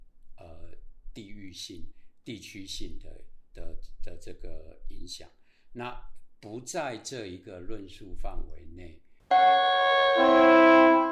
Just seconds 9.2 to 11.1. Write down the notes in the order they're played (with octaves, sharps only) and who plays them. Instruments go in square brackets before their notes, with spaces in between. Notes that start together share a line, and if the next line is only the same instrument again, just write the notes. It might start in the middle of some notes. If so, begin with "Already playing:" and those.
[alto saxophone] C#5 [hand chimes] F#5
[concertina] C4 [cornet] E4